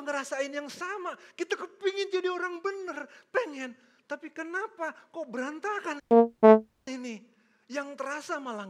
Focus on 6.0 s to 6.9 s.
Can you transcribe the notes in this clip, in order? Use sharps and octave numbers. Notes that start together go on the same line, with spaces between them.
A#3
A3